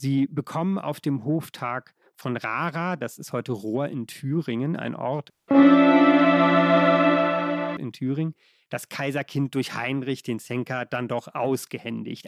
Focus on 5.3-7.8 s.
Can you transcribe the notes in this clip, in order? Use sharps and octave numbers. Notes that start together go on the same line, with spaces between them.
F3 C#4 D4 E5